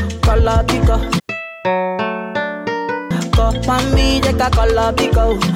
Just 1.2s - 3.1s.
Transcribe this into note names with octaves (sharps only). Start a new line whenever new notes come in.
E5
F#3
A3
D4
A#4
B4